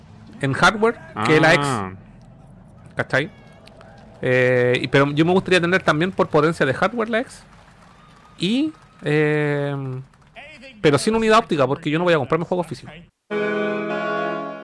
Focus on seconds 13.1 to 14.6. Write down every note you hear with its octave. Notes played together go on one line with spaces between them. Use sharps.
C3 E3 G#3
E3 G#3 C#4 F4